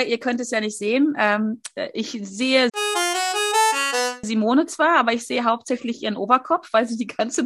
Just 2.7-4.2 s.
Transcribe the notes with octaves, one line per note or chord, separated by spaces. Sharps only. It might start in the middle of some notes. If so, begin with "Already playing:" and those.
G#4
F4
F#4
G#4
A4
C#4
B3